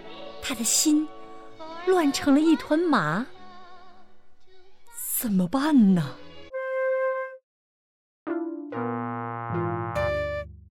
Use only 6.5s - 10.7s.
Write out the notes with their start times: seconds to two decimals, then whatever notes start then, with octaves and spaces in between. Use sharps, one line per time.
6.53 C5
8.27 D4 E4 F4
8.72 A#2 B3 A#4
9.50 G#2 E3 F4
9.95 D2 G2 D5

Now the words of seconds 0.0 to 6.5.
他的心乱成了一团麻。怎么办呢？